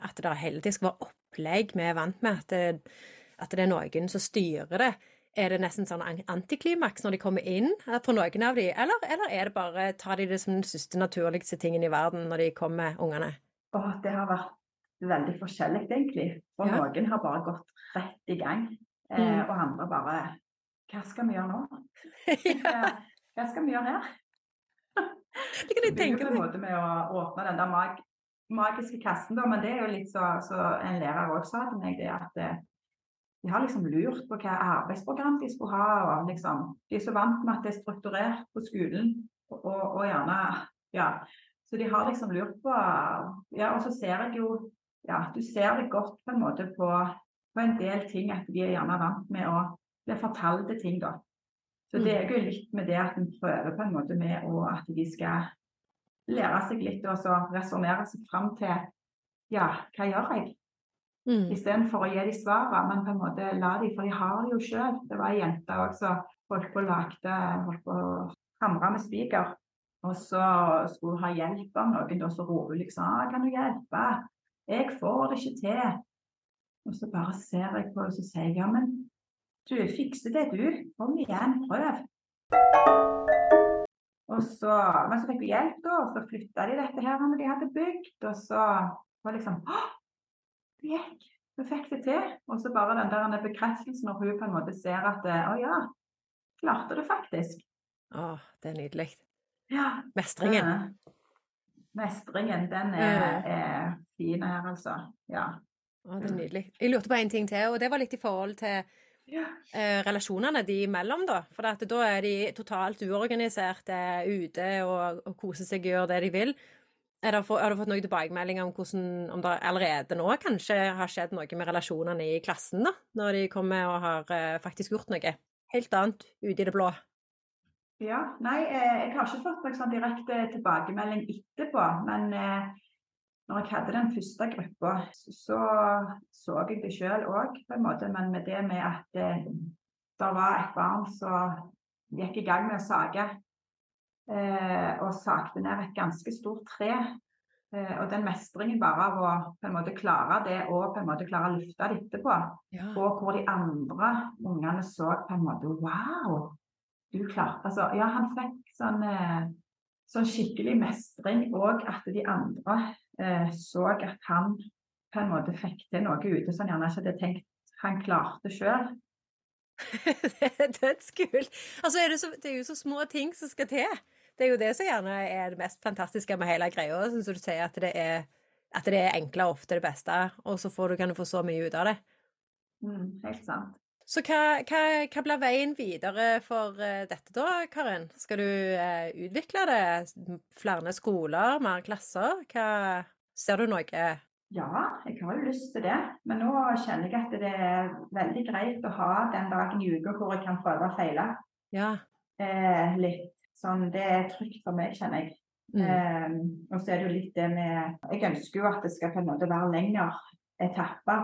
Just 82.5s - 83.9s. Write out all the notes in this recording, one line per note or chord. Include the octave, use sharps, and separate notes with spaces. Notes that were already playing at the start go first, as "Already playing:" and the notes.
B4 F5 F#5
D5 G5 A5 C#6
C#4 A4 E5 D#6
D#5 F5
E4 G#4 D#5